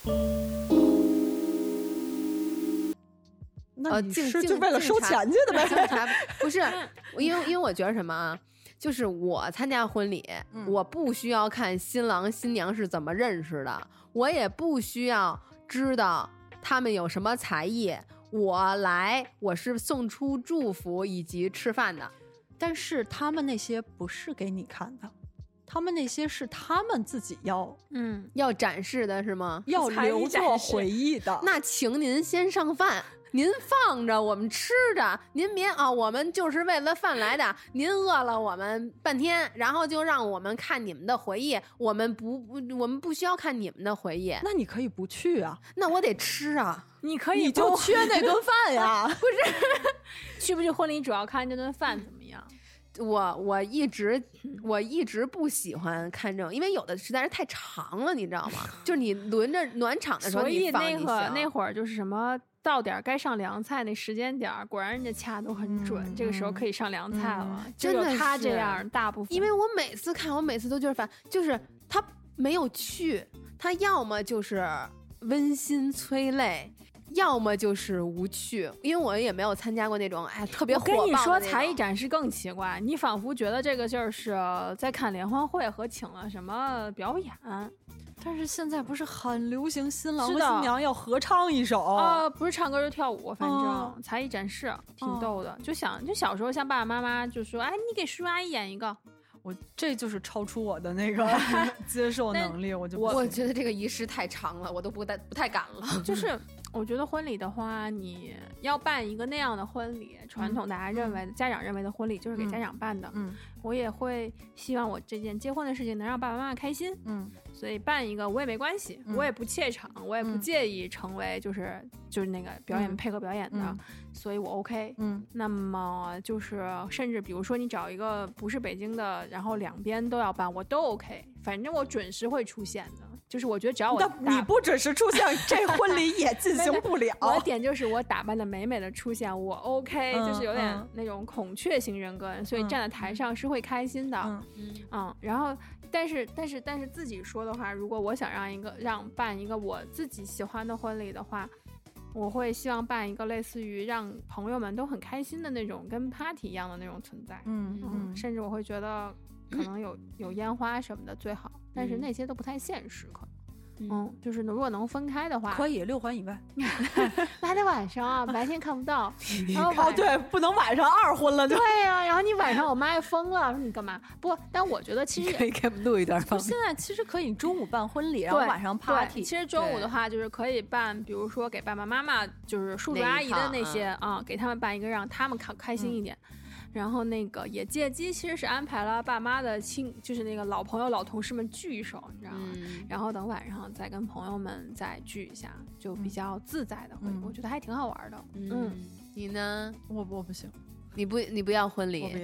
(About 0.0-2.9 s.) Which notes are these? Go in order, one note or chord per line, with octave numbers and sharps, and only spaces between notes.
C#2 A3 D5
G3 C4 D#4 E4 G#4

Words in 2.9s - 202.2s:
那你呃敬敬是就为了收敬茶钱去的呗？不是，因为因为我觉得什么啊，就是我参加婚礼，嗯我不需要看新郎新娘是怎么认识的，我也不需要知道他们有什么才艺。我来，我是送出祝福以及吃饭的。但是他们那些不是给你看的，他们那些是他们自己要嗯，要展示的是吗？要留作回忆的。那请您先上饭，您放着我们吃着，您别啊，我们就是为了饭来的。您饿了我们半天，然后就让我们看你们的回忆，我们不不，我们不需要看你们的回忆，那你可以不去啊，那我得吃啊。你可以你就缺那顿饭呀。不是 去不去婚礼，主要看这顿饭怎么样。我我一直我一直不喜欢看这种，因为有的实在是太长了，你知道吗？就是你轮着暖场的时候，所以你那会儿那会儿就是什么到点儿该上凉菜那时间点儿，果然人家掐都很准，嗯这个时候可以上凉菜了。就真的有他这样，大部分因为我每次看，我每次都觉得烦，就是他没有趣，他要么就是温馨催泪，要么就是无趣。因为我也没有参加过那种哎特别我火爆的跟你说，才艺展示更奇怪，你仿佛觉得这个就是在看联欢会和请了什么表演。但是现在不是很流行新郎和新娘要合唱一首？呃，不是唱歌就跳舞，反正、哦才艺展示挺逗的。就想就小时候像爸爸妈妈就说，哎，你给叔叔阿姨演一个，我这就是超出我的那个接受能力，我就我觉得这个仪式太长了，我都不太不太敢了。就是我觉得婚礼的话，你要办一个那样的婚礼，传统大家认为的、家长认为的婚礼就是给家长办的。嗯我也会希望我这件结婚的事情能让爸爸妈妈开心，嗯所以办一个我也没关系，嗯我也不怯场，我也不嗯介意成为就是就是那个表演、嗯配合表演的，嗯 所以我 OK。嗯那么就是，甚至比如说你找一个不是北京的，然后两边都要办，我都 OK。反正我准时会出现的，就是我觉得只要我那你不准时出现，这婚礼也 进行不了。我的点就是我打扮的美美的出现，我 OK，、嗯就是有点嗯那种孔雀型人格人，所以嗯站在台上是会开心的，嗯嗯然后 但是但是但是自己说的话，如果我想让一个让办一个我自己喜欢的婚礼的话。我会希望办一个类似于让朋友们都很开心的那种，跟 party 一样的那种存在。嗯嗯甚至我会觉得可能有有烟花什么的最好，但是那些都不太现实，可能。嗯，就是如果能分开的话，可以六环以外。那还得晚上啊，白天看不到。然后哦，对，不能晚上二婚了，就对呀、然后你晚上我妈也疯了，说你干嘛？不，但我觉得其实可以给我们录一段吗？现在其实可以中午办婚礼， 然后晚上 party。其实中午的话，就是可以办，比如说给爸爸妈妈，就是叔叔阿姨的那些啊、给他们办一个，让他们开开心一点。然后那个也借机，其实是安排了爸妈的亲，就是那个老朋友、老同事们聚一手，你知道吗？嗯，然后等晚上再跟朋友们再聚一下，就比较自在的我觉得还挺好玩的。嗯，你呢？我我不行，你不你不要婚我不礼？